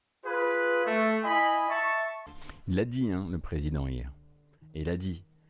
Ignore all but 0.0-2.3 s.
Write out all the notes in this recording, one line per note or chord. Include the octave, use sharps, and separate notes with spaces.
F4 G#4 B4
A3
E4 D#5 G#5 B5
E5 A5 C#6